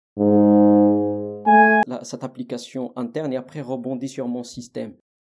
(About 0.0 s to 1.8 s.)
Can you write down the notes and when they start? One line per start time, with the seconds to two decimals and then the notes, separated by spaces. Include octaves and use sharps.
0.19 G#2
1.47 A3 G#5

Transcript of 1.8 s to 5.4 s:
cette application interne et après rebondit sur mon système.